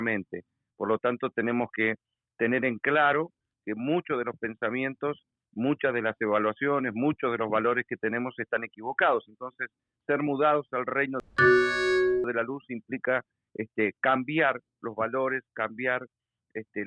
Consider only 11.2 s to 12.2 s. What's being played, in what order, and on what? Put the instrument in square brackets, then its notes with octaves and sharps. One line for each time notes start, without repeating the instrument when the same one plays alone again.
[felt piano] B2 [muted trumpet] C#5 [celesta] D6 F#6 A6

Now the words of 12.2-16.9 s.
de la luz implica este, cambiar los valores, cambiar este,